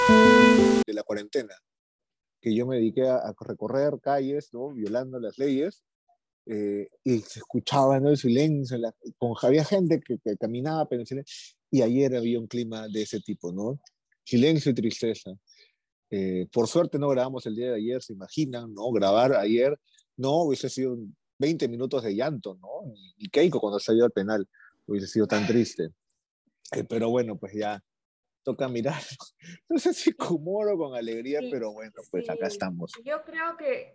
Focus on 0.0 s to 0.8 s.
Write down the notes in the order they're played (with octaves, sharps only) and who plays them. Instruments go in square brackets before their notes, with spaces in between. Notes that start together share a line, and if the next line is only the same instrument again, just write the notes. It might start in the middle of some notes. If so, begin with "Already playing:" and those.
Already playing: [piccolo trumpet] B4
[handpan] A3
B3
B3
G4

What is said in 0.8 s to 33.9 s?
de la cuarentena, que yo me dediqué a, a recorrer calles, ¿no? violando las leyes, eh, y se escuchaba ¿no? el silencio, la, con, había gente que, que caminaba, pero y ayer había un clima de ese tipo, ¿no? Silencio y tristeza. Eh, por suerte no grabamos el día de ayer, se imaginan, ¿no? Grabar ayer no hubiese sido 20 minutos de llanto, ¿no? Y Keiko cuando salió al penal hubiese sido tan triste. Eh, pero bueno, pues ya toca mirar. No sé si con humor o con alegría, sí, pero bueno, pues sí. acá estamos. Yo creo que,